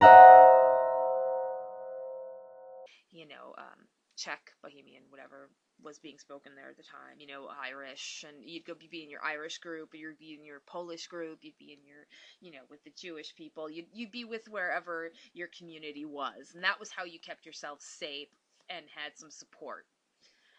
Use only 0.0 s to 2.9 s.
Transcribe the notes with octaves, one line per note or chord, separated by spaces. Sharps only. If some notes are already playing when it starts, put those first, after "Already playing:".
C5 D#5 E5 F#5 A#5